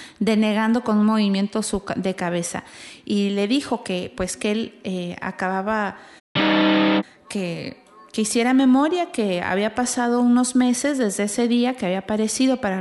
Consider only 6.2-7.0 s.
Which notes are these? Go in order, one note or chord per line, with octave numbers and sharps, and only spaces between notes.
G3 D#4